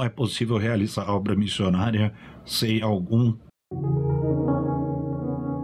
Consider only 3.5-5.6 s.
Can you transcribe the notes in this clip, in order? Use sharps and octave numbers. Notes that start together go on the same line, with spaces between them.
E2 C#3 E3 F#4
G#4
A#4
A#4
D#4
C#4
B3
C#4
C#4
B3
C#4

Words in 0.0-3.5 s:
é possível realizar a obra missionária sem algum